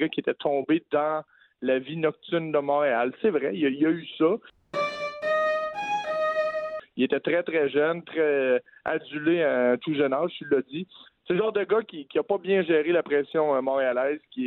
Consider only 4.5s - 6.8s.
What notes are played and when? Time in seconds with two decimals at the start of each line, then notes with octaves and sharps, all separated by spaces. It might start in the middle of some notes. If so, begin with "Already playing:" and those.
4.74 D5
5.22 D#5
5.75 G#5
6.07 D#5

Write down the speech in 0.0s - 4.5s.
gars qui étaient tombés dans la vie nocturne de Montréal. C'est vrai, il y, a, il y a eu ça.